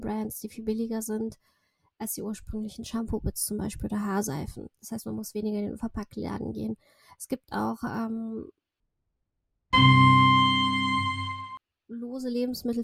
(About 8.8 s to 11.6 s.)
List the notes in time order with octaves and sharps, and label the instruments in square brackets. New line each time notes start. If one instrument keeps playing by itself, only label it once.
[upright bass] G2 C3 [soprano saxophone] C6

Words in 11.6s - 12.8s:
lose Lebensmittel